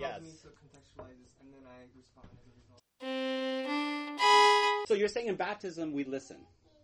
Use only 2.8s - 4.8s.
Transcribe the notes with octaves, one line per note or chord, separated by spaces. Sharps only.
C4
D4
G#4 B5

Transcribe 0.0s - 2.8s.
Yes. me to contextualize this, and then I respond as a result.